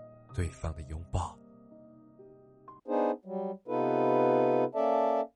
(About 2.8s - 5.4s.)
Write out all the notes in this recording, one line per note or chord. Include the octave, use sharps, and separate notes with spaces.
B3 D4 D#4 G#4 C5
F#3 G3
C3 B3 D#4 F4 A4 B4
A#3 C#4 A4 D5 E5 A5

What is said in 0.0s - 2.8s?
对方的拥抱。